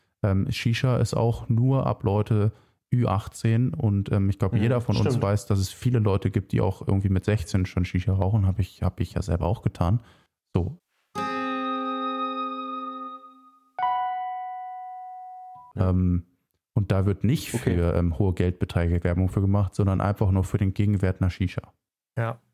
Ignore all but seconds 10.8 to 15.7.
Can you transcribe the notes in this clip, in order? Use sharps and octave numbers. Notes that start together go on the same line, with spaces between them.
C4 G#4 D#6
F#5 B5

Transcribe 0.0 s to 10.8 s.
Ähm, Shisha ist auch nur ab Leute Ü18 und ähm, ich glaube, Mhm, jeder von uns stimmt. weiß, dass es viele Leute gibt, die auch irgendwie mit 16 schon Shisha rauchen. Habe ich, hab ich ja selber auch getan. So,